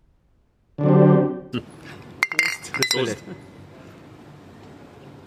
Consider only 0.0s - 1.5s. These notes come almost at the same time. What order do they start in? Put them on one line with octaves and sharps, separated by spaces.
D3 D4 F#3 C4 G4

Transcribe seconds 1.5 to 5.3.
Prost. Prost.